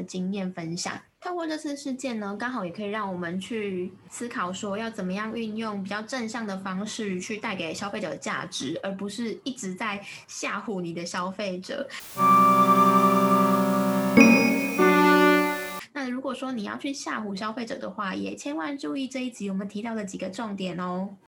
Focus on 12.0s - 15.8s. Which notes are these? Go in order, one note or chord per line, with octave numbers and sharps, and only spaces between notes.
C3 F#3 G3 D6
A#3 C#4 C#7 D#7
F#3 D4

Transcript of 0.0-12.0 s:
经验分享，透过这次事件呢，刚好也可以让我们去思考，说要怎么样运用比较正向的方式去带给消费者价值，而不是一直在吓唬你的消费者。